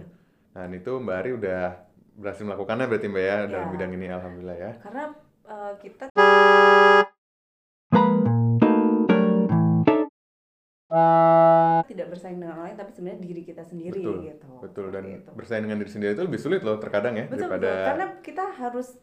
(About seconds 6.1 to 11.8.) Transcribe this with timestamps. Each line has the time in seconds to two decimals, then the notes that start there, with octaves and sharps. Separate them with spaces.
6.17 G3 G#4
7.92 F3 G#3 A#3 B4 A#5 B5
8.25 A#2
8.62 A3 A#3 D#4 F#4 A4 B4
9.09 F#3 G3 A3 D4 A#4 C#5
9.49 A2 E3
9.87 D4 D#4 A4 C#5 D5 E5
10.92 E3 E5